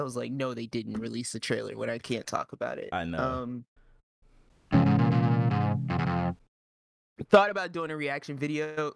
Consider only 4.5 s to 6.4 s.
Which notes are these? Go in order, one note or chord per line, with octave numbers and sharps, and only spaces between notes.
F2 C3 E3 G#3 C#4
G#2
A#2
A#2
G#2
F2
E2
F2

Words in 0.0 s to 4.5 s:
I was like, no, they didn't release the trailer when I can't talk about it. I know. Um,